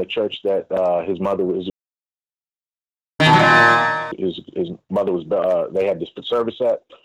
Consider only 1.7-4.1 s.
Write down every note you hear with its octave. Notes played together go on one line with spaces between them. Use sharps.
D#3
B2
F#3
A#2